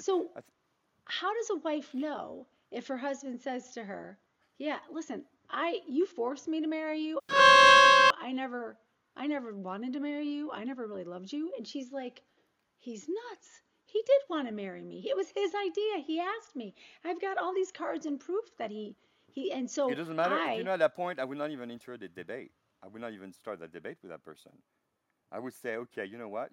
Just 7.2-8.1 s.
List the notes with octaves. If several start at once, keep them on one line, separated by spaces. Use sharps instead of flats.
C5 C#5